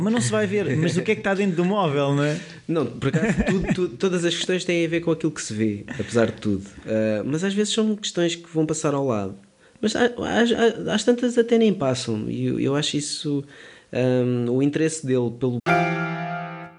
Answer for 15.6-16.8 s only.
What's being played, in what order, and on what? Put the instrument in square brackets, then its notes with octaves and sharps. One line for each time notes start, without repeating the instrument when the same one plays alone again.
[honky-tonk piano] E3 F3 G4 F5 D7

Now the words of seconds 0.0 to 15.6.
Mas não se vai ver, mas o que é que está dentro do móvel, não é? Não, por acaso, tudo- tudo- todas as questões têm a ver com aquilo que se vê, apesar de tudo. Uh, mas às vezes são questões que vão passar ao lado. Mas às tantas até nem passam. E eu, eu acho isso. Um, o interesse dele pelo